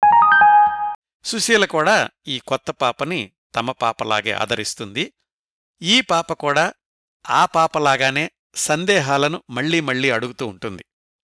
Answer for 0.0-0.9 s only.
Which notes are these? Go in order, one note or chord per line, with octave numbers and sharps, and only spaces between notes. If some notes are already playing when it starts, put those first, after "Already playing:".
G#5
A#5
D#6
G6
G#5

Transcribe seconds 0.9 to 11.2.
సుశీల కూడా ఈ కొత్త పాపని తమ పాపలాగే ఆదరిస్తుంది. ఈ పాప కూడా ఆ పాపలాగానే సందేహాలను మళ్ళీ మళ్ళీ అడుగుతూ ఉంటుంది.